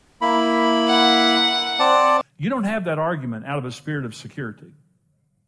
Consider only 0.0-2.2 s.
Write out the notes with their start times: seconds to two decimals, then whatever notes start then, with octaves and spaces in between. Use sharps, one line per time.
0.22 A#3 E4 B5
0.89 F#5
1.80 C4 D5 A5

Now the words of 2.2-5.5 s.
You don't have that argument out of a spirit of security.